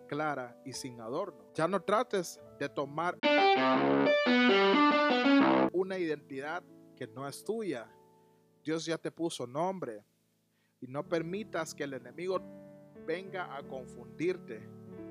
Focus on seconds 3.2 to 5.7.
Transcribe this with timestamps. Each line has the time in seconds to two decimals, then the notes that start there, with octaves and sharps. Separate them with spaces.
3.25 D4
3.38 G4
3.57 C3
3.74 C#2
4.06 D5
4.26 B3
4.49 G3
4.75 D4
4.92 D4
5.10 B3
5.25 C#4
5.40 C2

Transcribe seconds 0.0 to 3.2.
clara y sin adorno. Ya no trates de tomar